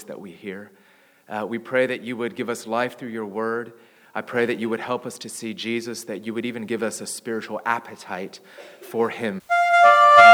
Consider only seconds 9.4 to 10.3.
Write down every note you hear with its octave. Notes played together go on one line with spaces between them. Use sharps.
F5
F5
D5
F5